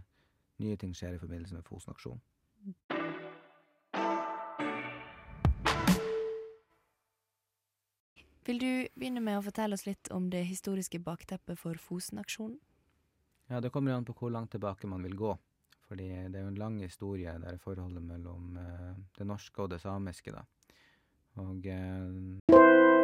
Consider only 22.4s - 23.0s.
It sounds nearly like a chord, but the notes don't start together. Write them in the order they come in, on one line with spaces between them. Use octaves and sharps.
E4 C5 B4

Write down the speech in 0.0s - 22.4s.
nye ting skjer i forbindelse med Fosen-aksjonen. Vil du begynne med å fortelle oss litt om det historiske bakteppet for Fosen-aksjonen? Ja, Det kommer an på hvor langt tilbake man vil gå. Fordi det er jo en lang historie der er forholdet mellom eh, det norske og det samiske. da. Og eh,